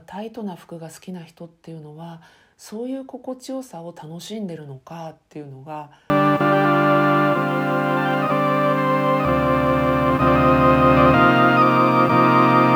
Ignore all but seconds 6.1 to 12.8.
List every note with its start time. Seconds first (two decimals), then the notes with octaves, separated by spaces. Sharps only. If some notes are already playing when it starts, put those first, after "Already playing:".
Already playing: D3 G3 D4
6.40 D3 G3 D4 F4
6.52 G4
6.65 F4
7.35 D3 G3 C4
7.97 A5
8.05 G5
8.13 F5
8.22 D#5
8.30 D3 G3 C4 D5
8.78 C5
9.20 D#5
9.24 D2 C3 F3 C4 D5
10.19 D2 C3 F3 C4 D#5
10.27 D5
10.36 D#5
10.97 D5
11.06 D#5
11.14 C3 F3 A#3 D#4 F5
11.57 D#6
11.61 D6
12.09 C3 F3 A#3 D#4 D6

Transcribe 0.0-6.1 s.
タイトな服が好きな人っていうのはそういう心地よさを楽しんでるのかっていうのが